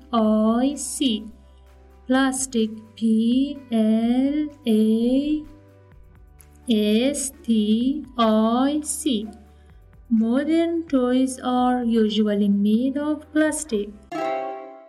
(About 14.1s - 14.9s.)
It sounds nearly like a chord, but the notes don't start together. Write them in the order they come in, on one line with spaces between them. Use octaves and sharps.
F4 E4 G4 C5 C#4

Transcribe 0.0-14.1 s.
I C plastic P L A S T I C. Modern toys are usually made of plastic.